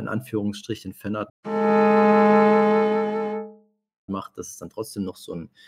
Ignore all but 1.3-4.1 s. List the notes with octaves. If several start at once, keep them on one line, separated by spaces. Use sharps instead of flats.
G#3 A4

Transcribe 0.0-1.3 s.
in Anführungsstrichen Fanart